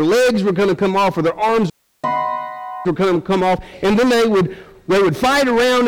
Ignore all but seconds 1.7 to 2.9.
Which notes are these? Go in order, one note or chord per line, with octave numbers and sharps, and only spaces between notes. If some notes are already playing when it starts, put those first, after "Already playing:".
D#5 F#5 B5 C6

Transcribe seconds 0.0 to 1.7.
legs were going to come off or their arms